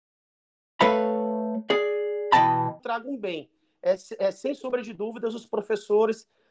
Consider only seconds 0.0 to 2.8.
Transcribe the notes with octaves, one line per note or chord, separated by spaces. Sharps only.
A3 A4 B4 C#5 F5 B5
G#4 D5
B2 E3 D#5 G5 A5 B5